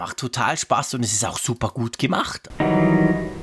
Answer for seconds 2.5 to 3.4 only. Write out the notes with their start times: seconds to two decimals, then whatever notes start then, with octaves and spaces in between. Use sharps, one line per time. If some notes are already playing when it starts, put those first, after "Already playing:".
2.60 D#3 E3 F#3 G3 D#4